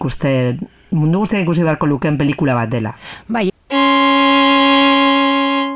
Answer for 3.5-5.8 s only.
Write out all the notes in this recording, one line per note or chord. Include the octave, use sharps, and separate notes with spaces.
C#4 C6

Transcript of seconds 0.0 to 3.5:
uste mundu guztiak ikusi beharko luken pelikula bat dela. Bai,